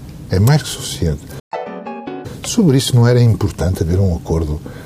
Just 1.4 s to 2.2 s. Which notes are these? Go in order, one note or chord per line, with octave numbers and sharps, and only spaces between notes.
A4 B4 D5 E5 F#5 A5
F#3 A3 B3 C4 G#4 D5
A#3 G4 C#5 G#5
D3 B3 C#4 F#4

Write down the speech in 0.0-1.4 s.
É mais que suficiente.